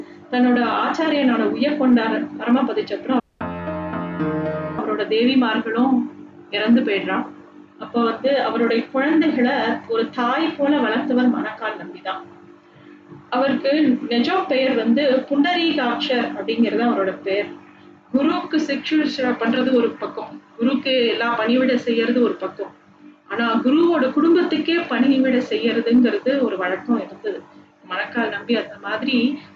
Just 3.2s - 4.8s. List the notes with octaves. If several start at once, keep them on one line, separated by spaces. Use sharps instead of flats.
F2
D#4
F2
D#3
D#4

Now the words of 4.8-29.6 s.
அவரோட தேவிமார்களும் இறந்து போயிடுறான். அப்போ வந்து அவருடைய குழந்தைகளை ஒரு தாய் போல வளர்த்தவர் மணக்கால் நம்பி தான். அவருக்கு நெஜம் பெயர் வந்து புண்டரீகாட்சர் அப்படிங்கிறது அவரோட பெயர். குருவுக்கு சிக்ஷுஷா பண்றது ஒரு பக்கம். குருக்கு எல்லா பணிவிட செய்யறது ஒரு பக்கம். ஆனா குருவோட குடும்பத்துக்கே பணிவிட செய்யறதுங்கிறது ஒரு வழக்கம் இருந்தது. மணக்கால் நம்பி அந்த மாதிரி